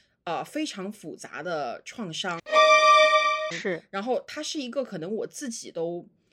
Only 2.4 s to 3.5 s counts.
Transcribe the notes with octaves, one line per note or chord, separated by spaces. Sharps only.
D#5 D6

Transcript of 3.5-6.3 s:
是，然后它是一个可能我自己都